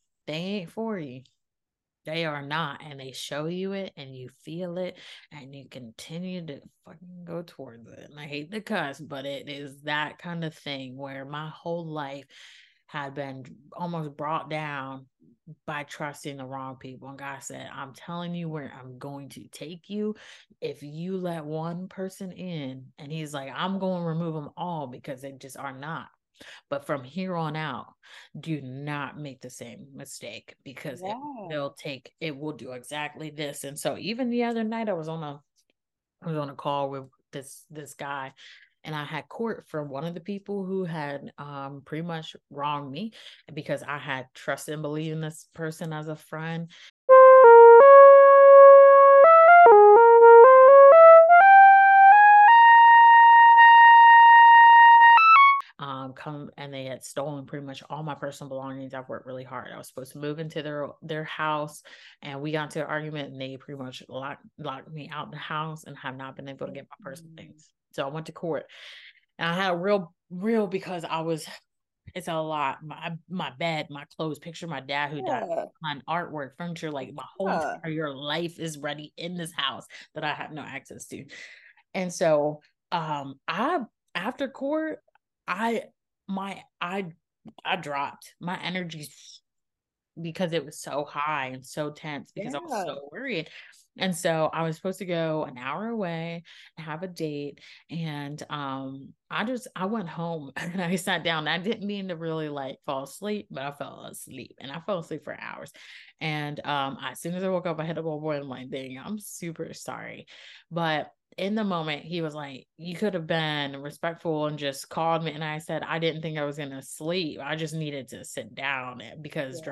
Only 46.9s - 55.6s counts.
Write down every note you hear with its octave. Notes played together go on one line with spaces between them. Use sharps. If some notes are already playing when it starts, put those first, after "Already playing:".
C5
A#4
C#5
E5
F5
A#4
G#4
A#4
A#4
C5
C#5
E5
F5
G5
G#5
A#5
A#5
A#5
E6
C#6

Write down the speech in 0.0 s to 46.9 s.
they ain't for you. They are not, and they show you it, and you feel it, and you continue to fucking go towards it. And I hate the cuss, but it is that kind of thing where my whole life had been almost brought down by trusting the wrong people. And God said, I'm telling you where I'm going to take you. If you let one person in, and He's like, I'm going to remove them all because they just are not. But from here on out, do not make the same mistake because yeah. it, they'll take it will do exactly this. And so even the other night I was on a I was on a call with this this guy and I had court for one of the people who had um, pretty much wronged me because I had trusted and believed in this person as a friend.